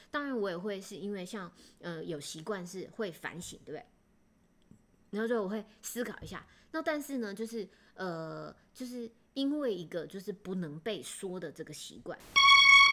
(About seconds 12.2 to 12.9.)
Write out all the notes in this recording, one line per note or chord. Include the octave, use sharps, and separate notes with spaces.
C#6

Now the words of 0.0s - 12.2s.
当然，我也会是因为像呃有习惯是会反省，对不对？然后就我会思考一下。那但是呢，就是呃，就是。因为一个就是不能被说的这个习惯，